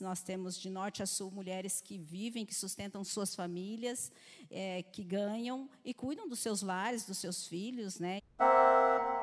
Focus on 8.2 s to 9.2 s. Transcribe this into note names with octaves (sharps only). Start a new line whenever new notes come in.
A#3 C4 E5 F#5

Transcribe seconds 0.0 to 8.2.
Nós temos de norte a sul mulheres que vivem, que sustentam suas famílias, é, que ganham e cuidam dos seus lares, dos seus filhos, né?